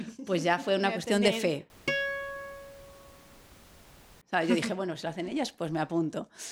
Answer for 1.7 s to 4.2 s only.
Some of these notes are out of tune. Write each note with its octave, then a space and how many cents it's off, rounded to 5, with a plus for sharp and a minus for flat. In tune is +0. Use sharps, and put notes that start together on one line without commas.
C#5 +5